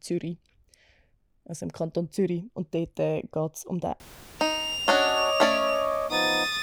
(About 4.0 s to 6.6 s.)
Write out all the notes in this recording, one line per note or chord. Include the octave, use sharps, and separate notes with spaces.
D#4 F7
C#4 D4 F#4 C#5 D#5 D6
A3 C#4 D5
F3 B3 D#4 D#6 A6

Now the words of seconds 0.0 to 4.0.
Zürich, also im Kanton Zürich. Und dort äh, geht es um, den,